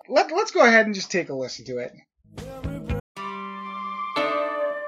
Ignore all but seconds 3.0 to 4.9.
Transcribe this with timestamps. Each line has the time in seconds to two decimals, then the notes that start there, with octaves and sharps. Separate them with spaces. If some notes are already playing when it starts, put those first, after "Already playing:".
3.17 G3 C6 D6
4.16 C4 D4 D#4 A4 D5 E5